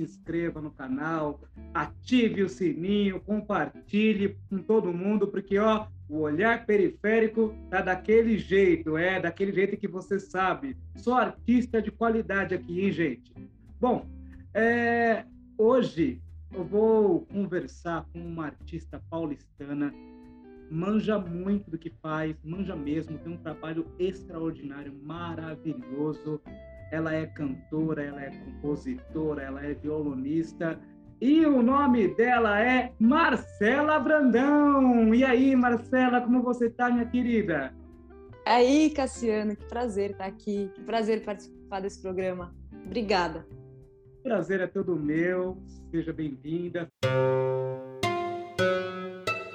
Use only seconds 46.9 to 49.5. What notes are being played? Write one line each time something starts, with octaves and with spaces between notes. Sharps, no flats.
C3
F4
F#3
E5